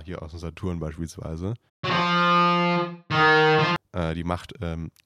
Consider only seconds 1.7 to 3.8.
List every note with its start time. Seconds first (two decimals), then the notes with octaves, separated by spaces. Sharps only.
1.84 F#3
1.91 F3
3.11 D#3
3.59 F3